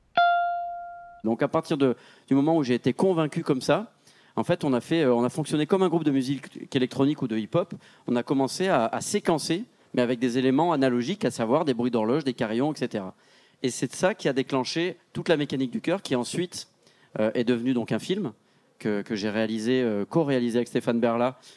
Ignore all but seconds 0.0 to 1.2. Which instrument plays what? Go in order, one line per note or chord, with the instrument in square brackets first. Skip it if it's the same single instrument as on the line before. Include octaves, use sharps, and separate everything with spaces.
[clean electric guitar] F5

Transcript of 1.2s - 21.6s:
Donc à partir de, du moment où j'ai été convaincu comme ça, en fait, on a fait, euh, on a fonctionné comme un groupe de musique électronique ou de hip-hop. On a commencé à, à, séquencer, mais avec des éléments analogiques, à savoir des bruits d'horloge, des carillons, etc. Et c'est ça qui a déclenché toute la mécanique du cœur, qui ensuite euh, est devenu donc un film que, que j'ai réalisé, euh, co-réalisé avec Stéphane Berla,